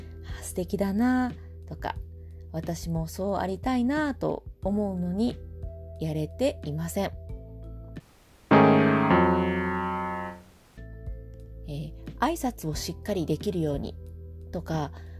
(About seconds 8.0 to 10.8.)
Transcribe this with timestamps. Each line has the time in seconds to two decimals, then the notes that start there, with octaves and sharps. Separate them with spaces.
8.51 G#2 D#3 A3 C#4 D#4 G#4
9.10 F2 F#3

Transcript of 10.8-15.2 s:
えー、挨拶をしっかりできるようにとか